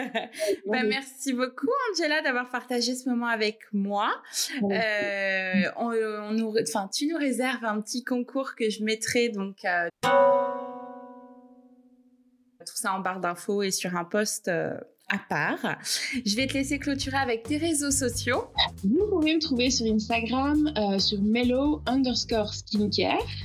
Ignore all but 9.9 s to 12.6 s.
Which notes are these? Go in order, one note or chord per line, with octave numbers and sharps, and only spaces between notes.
B3 C4 C#5 F#5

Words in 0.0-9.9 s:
bah, merci beaucoup, Angela, d'avoir partagé ce moment avec moi. Euh, on, nous, enfin, tu nous réserves un petit concours que je mettrai, donc euh,